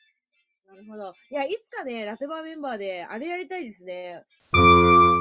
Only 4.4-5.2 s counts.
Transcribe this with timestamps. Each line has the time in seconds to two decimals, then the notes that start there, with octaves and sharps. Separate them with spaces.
4.54 F2 F4 D6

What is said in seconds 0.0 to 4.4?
なるほど。いや、いつかね、ラテバーメンバーで、あれやりたいですね。